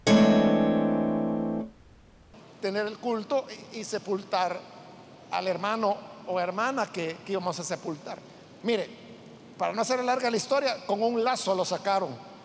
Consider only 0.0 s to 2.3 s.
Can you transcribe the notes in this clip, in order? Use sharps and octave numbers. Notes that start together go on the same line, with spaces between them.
E3 G#3 A3 C4 D4 C#5